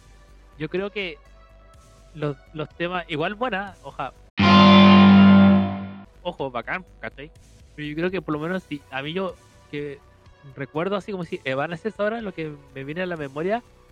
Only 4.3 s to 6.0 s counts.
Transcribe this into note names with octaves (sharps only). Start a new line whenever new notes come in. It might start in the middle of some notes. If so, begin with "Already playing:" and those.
G2 F4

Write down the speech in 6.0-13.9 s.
ojo, bacán, ¿cachai? Pero yo creo que por lo menos si a mí yo que recuerdo así como si Evanescence ahora lo que me viene a la memoria